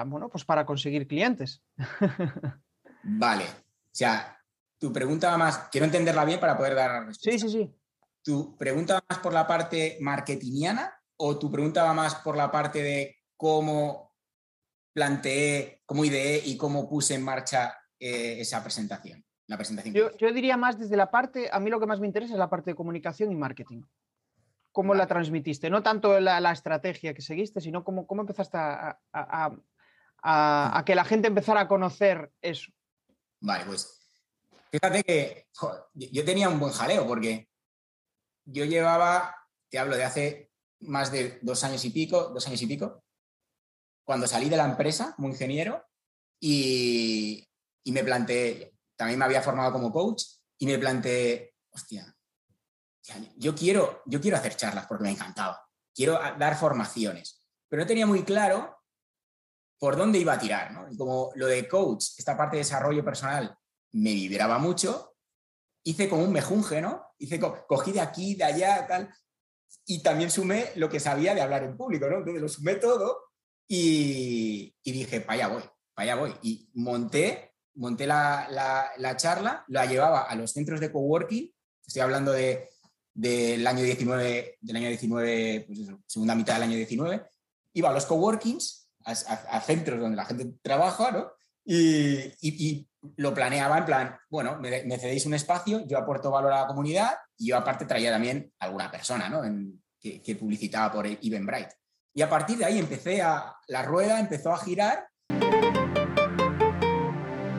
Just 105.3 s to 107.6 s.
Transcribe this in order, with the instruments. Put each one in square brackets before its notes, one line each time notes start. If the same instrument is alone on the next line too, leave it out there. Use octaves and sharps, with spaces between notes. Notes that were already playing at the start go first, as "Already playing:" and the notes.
Already playing: [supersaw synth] F2 C3 G3 D4
[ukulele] A#4
A4
A#4
[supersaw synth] F2 D3 F3 [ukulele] C5
[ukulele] D5
D5
C5
A4
A#4
[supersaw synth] C3 G3 D4